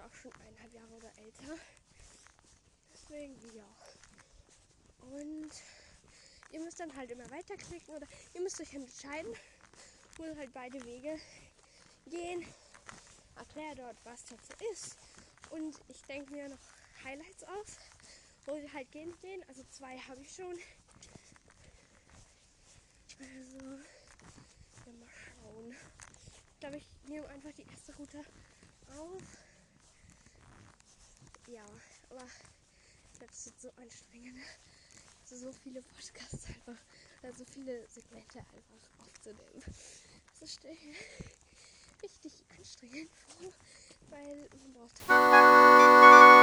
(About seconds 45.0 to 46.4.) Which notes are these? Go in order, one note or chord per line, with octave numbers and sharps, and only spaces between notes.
B3 D4 F#4 F#5
G#5
D6
C#6
D6
C#6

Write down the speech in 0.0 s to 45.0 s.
auch schon eineinhalb Jahre oder älter. Deswegen, ja. Und ihr müsst dann halt immer weiterklicken oder ihr müsst euch entscheiden, wo halt beide Wege gehen. Erkläre dort, was das so ist. Und ich denke mir noch Highlights aus, wo sie halt gehen gehen. Also zwei habe ich schon. Also, ja, mal schauen. Ich glaube, ich nehme einfach die erste Route auf. Ja, aber das ist so anstrengend. Also so viele Podcasts einfach, also viele Segmente einfach aufzunehmen. Das ist richtig anstrengend weil man braucht